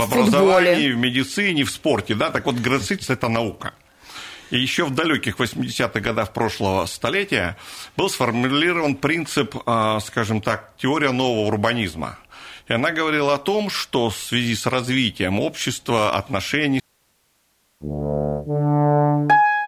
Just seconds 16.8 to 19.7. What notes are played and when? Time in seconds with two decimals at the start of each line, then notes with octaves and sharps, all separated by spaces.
17.83 D2
18.46 D3
19.30 G#5